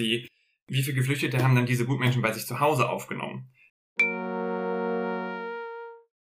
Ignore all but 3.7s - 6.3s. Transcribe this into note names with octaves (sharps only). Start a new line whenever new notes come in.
F#3 A#3 A#4 D7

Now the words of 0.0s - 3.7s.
wie, wie viele Geflüchtete haben dann diese Gutmenschen bei sich zu Hause aufgenommen?